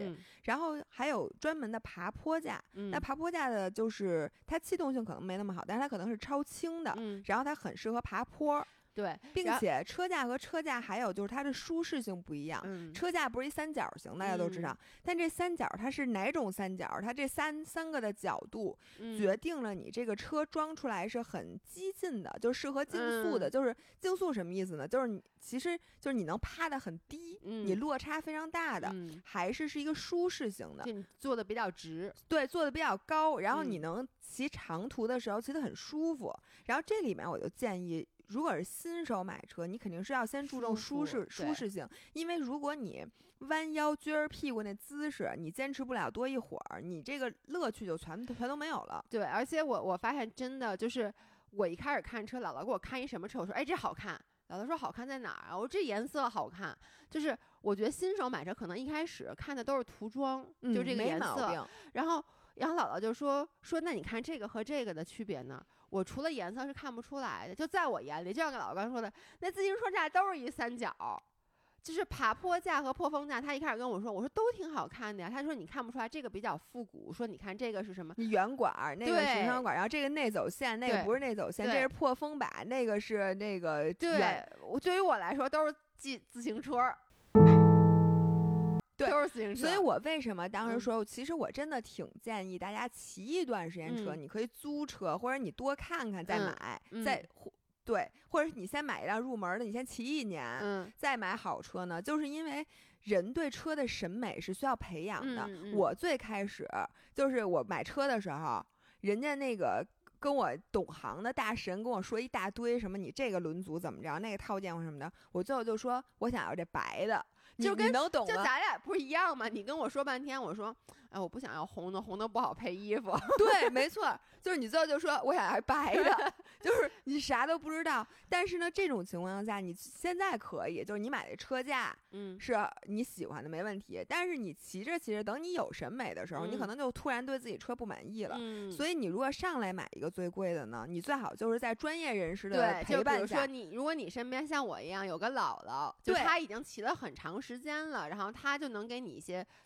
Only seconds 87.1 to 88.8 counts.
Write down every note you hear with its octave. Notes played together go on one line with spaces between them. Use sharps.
G#2 E3 A4